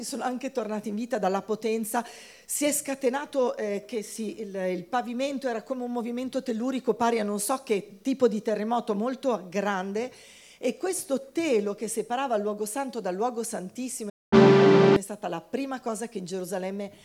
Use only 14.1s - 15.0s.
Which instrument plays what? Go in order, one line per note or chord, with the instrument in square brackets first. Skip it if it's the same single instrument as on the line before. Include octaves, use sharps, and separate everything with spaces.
[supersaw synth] C#3 F3 A3 D4 G4 [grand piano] G3